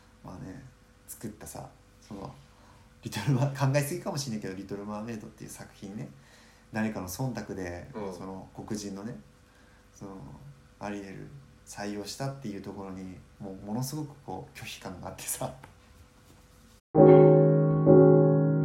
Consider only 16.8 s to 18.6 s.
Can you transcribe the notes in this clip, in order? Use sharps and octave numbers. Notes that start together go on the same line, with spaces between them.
D#3 G#3 C#4 F#4
D#3 G#3 C#4 F#4